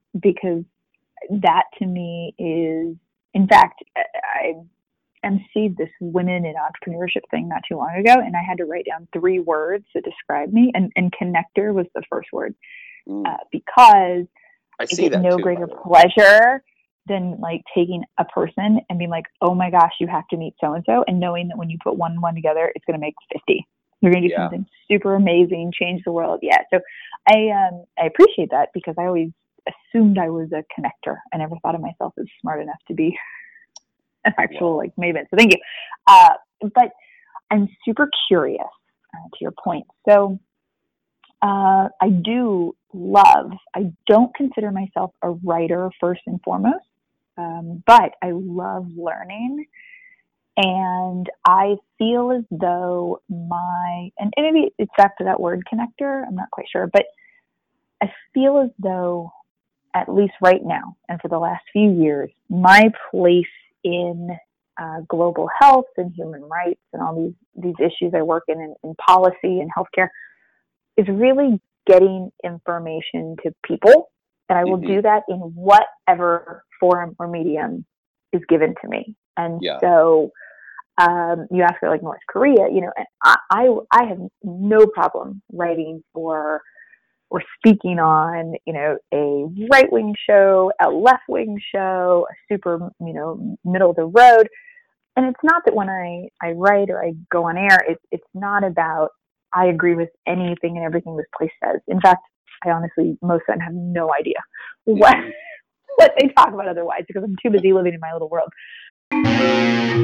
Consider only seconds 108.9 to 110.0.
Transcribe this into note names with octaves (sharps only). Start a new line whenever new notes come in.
C4 D#4 A5
A#2 C4 C#5 G5
F#4 C5
A#3
A#3 F4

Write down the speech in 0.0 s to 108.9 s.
because that to me is, in fact, I emceed this women in entrepreneurship thing not too long ago, and I had to write down three words to describe me, and, and connector was the first word Mm. uh, because I I see get that no too, greater by the way. pleasure than like taking a person and being like, oh my gosh, you have to meet so and so, and knowing that when you put one and one together, it's going to make fifty. You're going to do Yeah. something super amazing, change the world. Yeah. So I um I appreciate that because I always assumed I was a connector. I never thought of myself as smart enough to be an actual like maven. So thank you. Uh, but I'm super curious uh, to your point. So uh, I do love. I don't consider myself a writer first and foremost, um, but I love learning. And I feel as though my, and maybe it's back to that word connector, I'm not quite sure, but I feel as though, at least right now, and for the last few years, my place in uh, global health and human rights and all these, these issues I work in, in, in policy and healthcare is really getting information to people. And I will Mhm. do that in whatever form or medium is given to me. And Yeah. so um, you ask for like North Korea, you know, and I, I, I have no problem writing for or speaking on, you know, a right wing show, a left wing show, a super, you know, middle of the road. And it's not that when I, I write or I go on air, it's it's not about I agree with anything and everything this place says. In fact, I honestly most of them have no idea what Mhm. what they talk about otherwise because I'm too busy living in my little world.